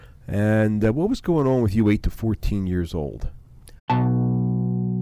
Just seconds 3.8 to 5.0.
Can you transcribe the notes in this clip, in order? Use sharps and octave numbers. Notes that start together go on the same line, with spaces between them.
B1 B2 A5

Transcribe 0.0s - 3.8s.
And uh, what was going on with you 8 to 14 years old?